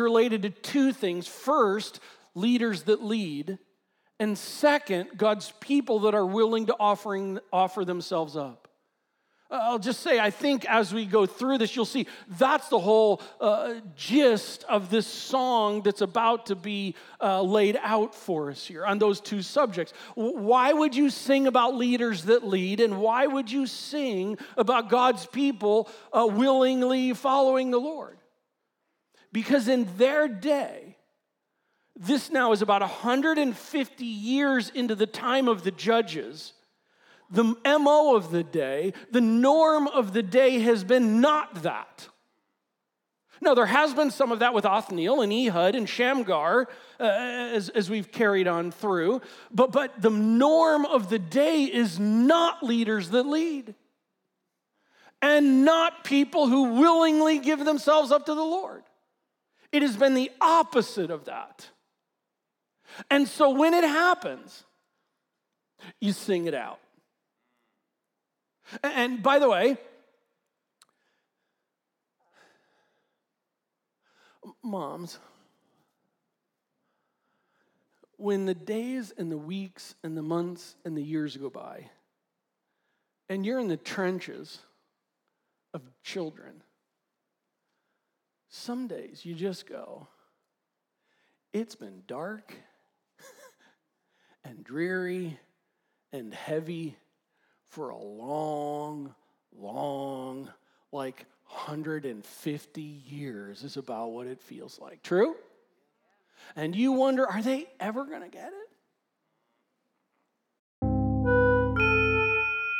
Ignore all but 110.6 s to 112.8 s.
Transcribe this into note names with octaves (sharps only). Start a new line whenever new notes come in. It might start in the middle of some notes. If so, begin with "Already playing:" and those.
C#2 G#2 C4
B4
A4 F6 D#7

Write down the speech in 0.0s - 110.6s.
related to two things. First, leaders that lead. And second, God's people that are willing to offering, offer themselves up. I'll just say, I think as we go through this, you'll see that's the whole uh, gist of this song that's about to be uh, laid out for us here on those two subjects. Why would you sing about leaders that lead, and why would you sing about God's people uh, willingly following the Lord? Because in their day, this now is about 150 years into the time of the judges the MO of the day, the norm of the day has been not that. Now, there has been some of that with Othniel and Ehud and Shamgar uh, as, as we've carried on through, but, but the norm of the day is not leaders that lead and not people who willingly give themselves up to the Lord. It has been the opposite of that. And so when it happens, you sing it out. And by the way, moms, when the days and the weeks and the months and the years go by, and you're in the trenches of children, some days you just go, it's been dark and dreary and heavy for a long, long, like 150 years is about what it feels like. True? And you wonder, are they ever going to get it?